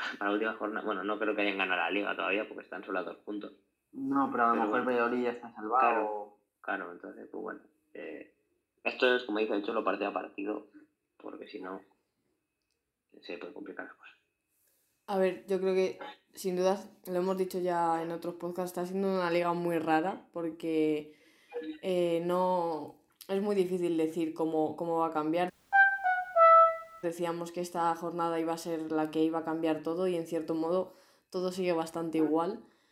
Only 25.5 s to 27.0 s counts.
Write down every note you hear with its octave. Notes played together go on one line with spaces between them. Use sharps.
G5
F#5
E5